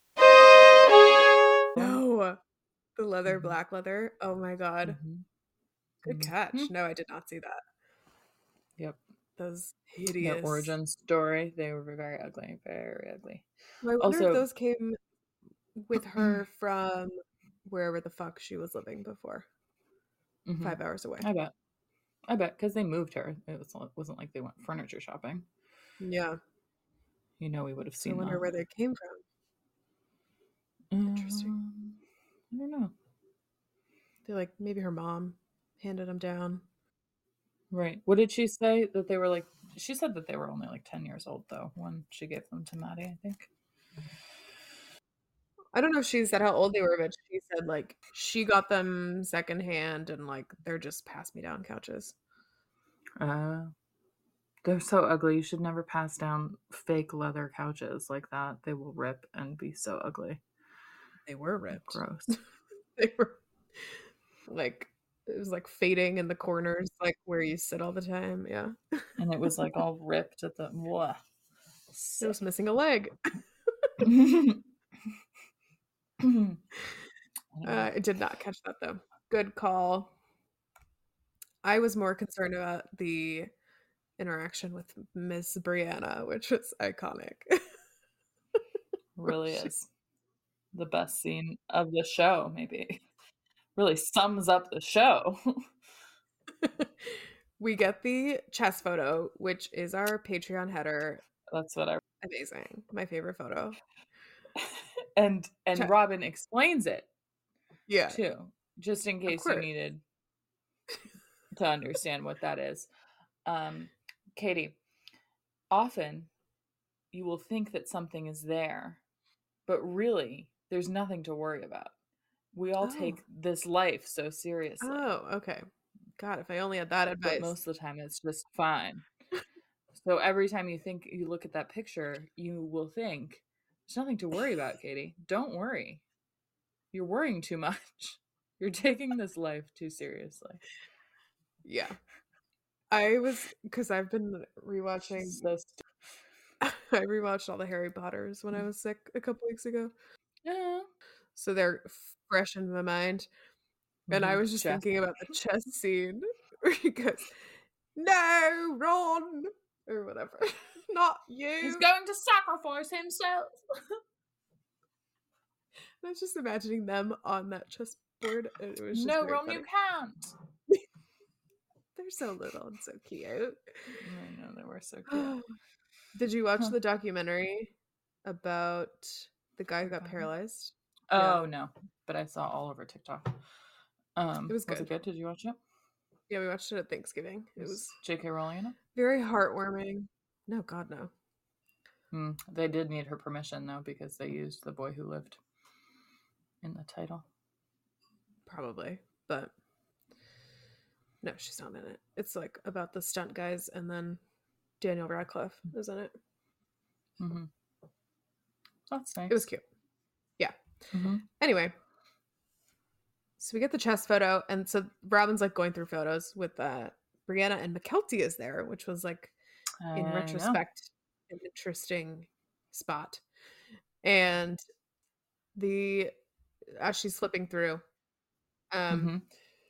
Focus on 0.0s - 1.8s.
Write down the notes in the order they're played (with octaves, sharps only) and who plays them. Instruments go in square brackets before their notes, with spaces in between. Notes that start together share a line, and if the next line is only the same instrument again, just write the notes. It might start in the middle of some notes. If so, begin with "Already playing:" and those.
[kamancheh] C5 [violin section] D#5
[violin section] G#4 [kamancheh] C#5